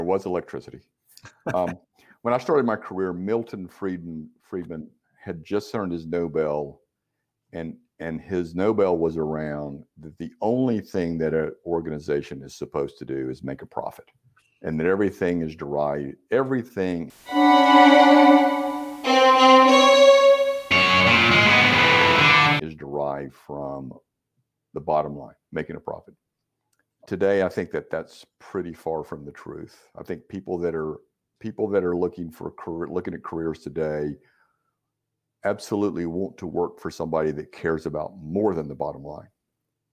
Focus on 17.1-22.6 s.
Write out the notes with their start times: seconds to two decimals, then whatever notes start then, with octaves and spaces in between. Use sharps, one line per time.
17.29 C#4 D4 F#5 B5
19.04 C4
19.35 C4
19.67 C#5
20.72 F#2 C#5
21.07 A#2
21.32 G#3
21.46 G#2 B3
21.73 F2 E3
22.18 D3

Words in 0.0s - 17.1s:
was electricity, um, when I started my career, Milton Friedman, Friedman had just earned his Nobel, and and his Nobel was around that the only thing that an organization is supposed to do is make a profit, and that everything is derived everything